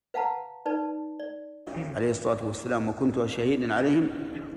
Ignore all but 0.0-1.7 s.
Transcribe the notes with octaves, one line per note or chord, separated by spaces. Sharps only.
B4 F5 F#5 A5 A#5
D#4 B4 D5 A5
D5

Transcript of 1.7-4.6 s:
عليه الصلاة والسلام وكنت شهيدا عليهم